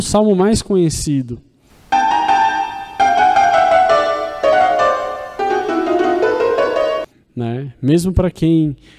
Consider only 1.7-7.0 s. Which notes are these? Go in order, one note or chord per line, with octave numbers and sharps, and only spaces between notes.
G5 A5
G#5 A#5
G5 A5
F5 G5
F#5 G#5
F5 G5
E5 F#5
E5 F#5
D5 E5
C#5 D#5
F#5
D#5 F5
C5 D5
G4
F#4 G#4
E4 F#4
D#4 F4
F#4
D#4 F4
A4 B4
A#4 C5
B4 C#5
C#5 D#5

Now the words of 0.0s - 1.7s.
o salmo mais conhecido,